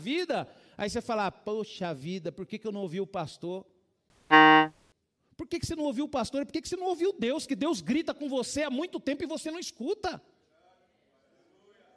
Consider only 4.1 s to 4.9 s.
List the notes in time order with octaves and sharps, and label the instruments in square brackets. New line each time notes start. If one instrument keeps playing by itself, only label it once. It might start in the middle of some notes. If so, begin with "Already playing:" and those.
[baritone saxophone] D#3